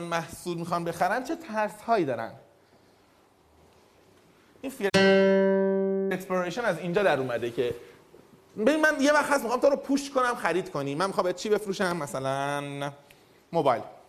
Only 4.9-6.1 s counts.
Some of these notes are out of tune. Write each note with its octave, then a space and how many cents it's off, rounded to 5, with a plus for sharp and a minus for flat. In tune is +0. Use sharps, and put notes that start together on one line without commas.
G3 -20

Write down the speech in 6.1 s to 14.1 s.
exploration از اینجا در اومده که ببین من یه وقت هست می‌خوام تو رو push کنم خرید کنی. من می‌خوام چی بفروشم؟ مثلا موبایل.